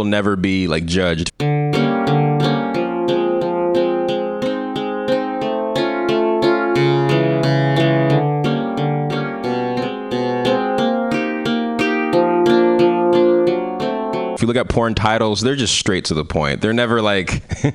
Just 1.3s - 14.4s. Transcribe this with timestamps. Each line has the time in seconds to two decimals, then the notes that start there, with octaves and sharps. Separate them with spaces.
1.40 D3
1.73 G3 A#3 C#4
2.07 D3
2.40 G3 A#3 C#4
2.74 F3
3.08 G#3 C4
3.41 F3
3.75 G#3 C4
4.09 G#3
4.42 C4 D#4
4.76 G#3
5.08 C4 D#4
5.41 A3
5.76 C#4 F4
6.09 A3
6.42 C#4 F4
6.75 C#3
7.09 E3 G#3
7.43 C#3
7.76 E3 G#3
8.10 D3
8.44 G3 A#3 C#4
8.77 D3
9.10 G3 A#3 C#4
9.44 B2
9.77 C4
9.82 G#3
10.11 B2
10.45 G#3 C4
10.78 A#3
11.11 D#4 G4
11.45 A#3
11.79 D#4 G4
12.13 F3
12.46 A#3 D4
12.79 F3
13.13 A#3 D4
13.47 F#3
13.80 A3 C4
14.13 F#3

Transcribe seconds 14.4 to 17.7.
If you look at porn titles, they're just straight to the point. They're never like